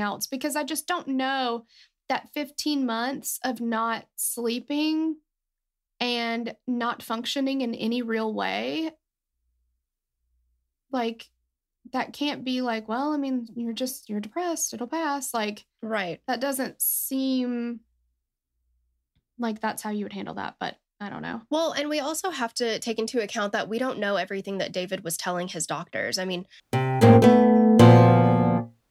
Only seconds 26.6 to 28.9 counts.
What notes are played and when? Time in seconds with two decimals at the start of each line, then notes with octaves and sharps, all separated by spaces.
26.73 C3
27.01 F#2 A2 G#3 A#3 C4
27.22 A3 B3
27.79 D2 A#2 F3 B3 F5